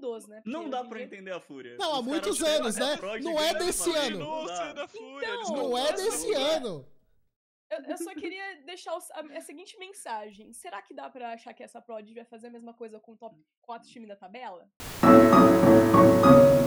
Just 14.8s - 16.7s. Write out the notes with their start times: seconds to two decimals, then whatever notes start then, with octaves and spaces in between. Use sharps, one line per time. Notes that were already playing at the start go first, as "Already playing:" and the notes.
15.03 B1 A2 F#3 A3 E6
15.33 B1 A2 F#3 A3 D#6
15.63 B1 A2 F#3 A3
15.93 B1 A2 F#3 A3 C#6
16.23 D#2 C#3 F#3 C#4 D#6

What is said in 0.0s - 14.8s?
1-12, né? Porque não dá pra entender a Fúria. Não, há muitos anos, né? Não é desse ano. Então, não é desse ano. Eu, eu, só queria deixar a, a, seguinte mensagem. Será que dá pra achar que essa Prod vai fazer a mesma coisa com o top 4 time da tabela?